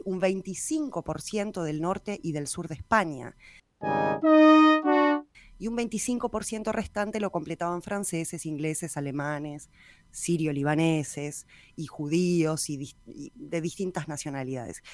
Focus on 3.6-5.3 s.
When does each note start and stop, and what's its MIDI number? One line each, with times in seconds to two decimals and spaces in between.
3.82 4.14 32
3.82 4.14 49
3.82 4.14 55
3.82 4.14 63
3.82 4.14 75
3.82 4.14 80
4.23 4.77 63
4.23 4.77 75
4.84 5.14 62
4.84 5.14 66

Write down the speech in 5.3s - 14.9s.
y un 25% restante lo completaban franceses, ingleses, alemanes, sirio-libaneses y judíos y, de distintas nacionalidades.